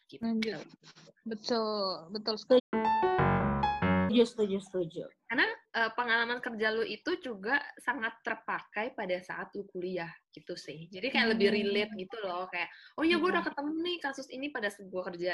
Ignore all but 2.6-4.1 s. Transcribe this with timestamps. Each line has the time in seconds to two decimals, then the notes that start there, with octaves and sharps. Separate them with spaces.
2.73 A3
2.85 A5
3.02 F#4
3.19 F#1
3.40 C#2
3.63 G#5
3.82 F#2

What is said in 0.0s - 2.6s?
Gitu. Lanjut. Betul, betul sekali.